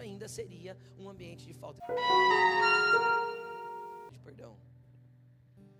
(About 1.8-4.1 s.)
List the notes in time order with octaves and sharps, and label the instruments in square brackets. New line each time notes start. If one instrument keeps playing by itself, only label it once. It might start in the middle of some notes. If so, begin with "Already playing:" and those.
Already playing: [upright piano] F5
B4
[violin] B5
[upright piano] F#4
[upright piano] G#4 [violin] A#5
[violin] F6
[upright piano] A#4